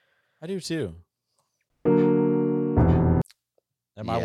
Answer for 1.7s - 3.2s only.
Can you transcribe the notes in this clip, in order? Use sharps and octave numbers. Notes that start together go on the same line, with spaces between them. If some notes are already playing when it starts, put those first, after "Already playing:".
D3 F#3 A#3
F1 E2 B2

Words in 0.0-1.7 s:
I do too.